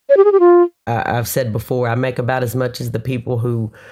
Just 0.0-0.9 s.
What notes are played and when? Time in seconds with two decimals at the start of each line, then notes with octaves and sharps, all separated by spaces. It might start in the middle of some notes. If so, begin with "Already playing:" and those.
0.09 C#5
0.17 G4
0.25 G#4
0.32 G4
0.40 F4